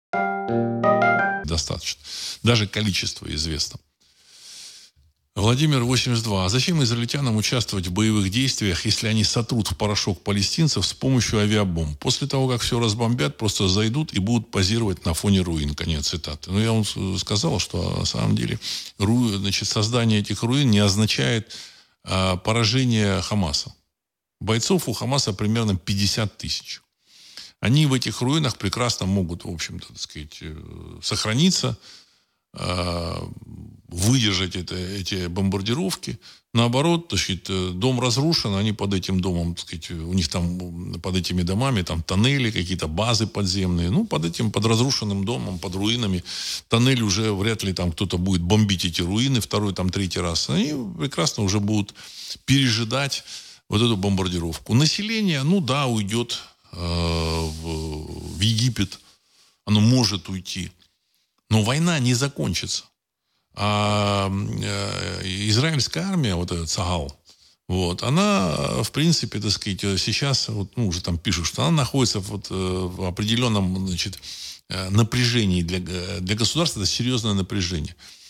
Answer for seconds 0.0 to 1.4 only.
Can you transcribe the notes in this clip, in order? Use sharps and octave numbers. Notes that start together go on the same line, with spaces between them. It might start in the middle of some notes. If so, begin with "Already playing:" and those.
G3 F5
A#2
G3 D#5
F5
G3 G5